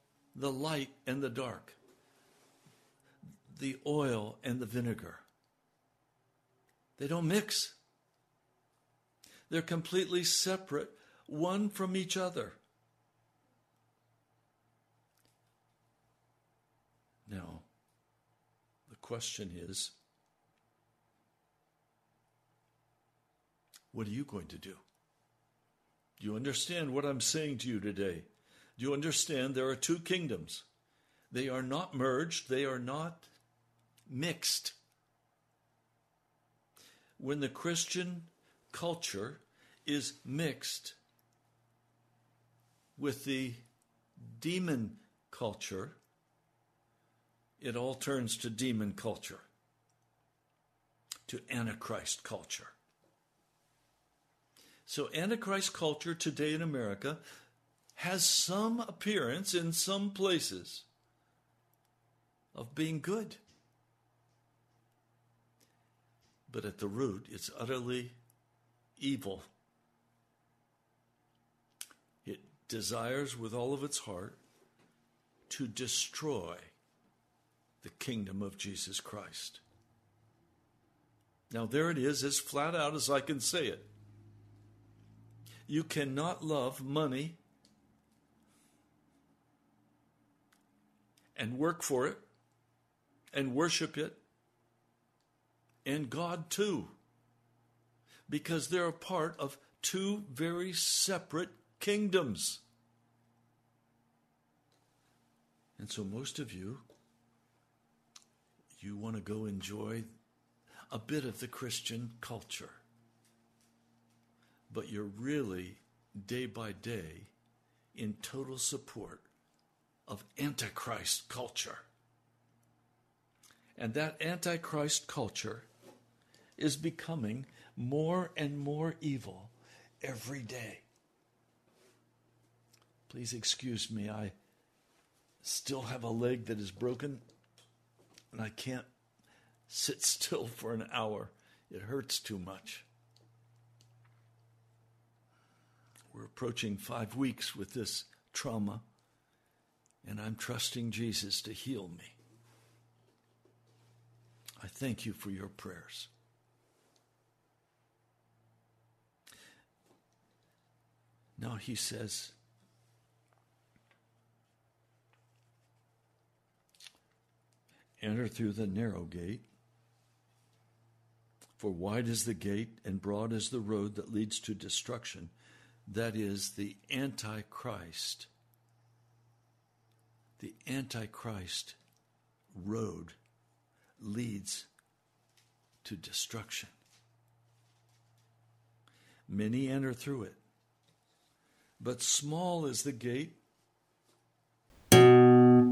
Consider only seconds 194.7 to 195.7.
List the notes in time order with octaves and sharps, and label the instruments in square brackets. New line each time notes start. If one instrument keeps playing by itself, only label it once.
[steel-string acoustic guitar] B2